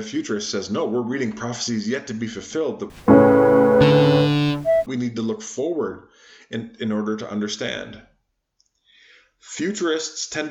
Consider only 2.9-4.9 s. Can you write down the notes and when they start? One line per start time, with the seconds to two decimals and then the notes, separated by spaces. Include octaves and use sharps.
3.08 A2 C#3 C#4 B4
3.81 D3
4.66 E5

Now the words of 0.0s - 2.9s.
a futurist says no, we're reading prophecies yet to be fulfilled that